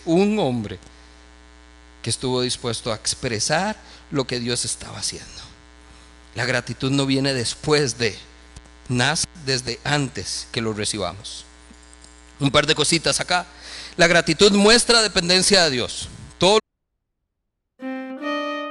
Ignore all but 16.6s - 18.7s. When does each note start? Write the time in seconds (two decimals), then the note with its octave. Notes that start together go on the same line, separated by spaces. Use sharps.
17.81 C4
18.20 D4 D#5